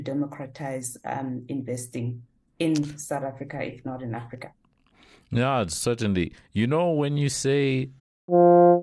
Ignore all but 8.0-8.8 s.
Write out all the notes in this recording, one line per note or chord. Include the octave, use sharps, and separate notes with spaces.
F3